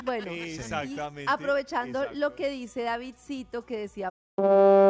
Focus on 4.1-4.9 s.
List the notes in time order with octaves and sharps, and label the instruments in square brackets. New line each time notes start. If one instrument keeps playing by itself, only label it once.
[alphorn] G3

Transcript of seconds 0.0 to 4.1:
Bueno, exactamente. aprovechando lo que dice Davidcito, que decía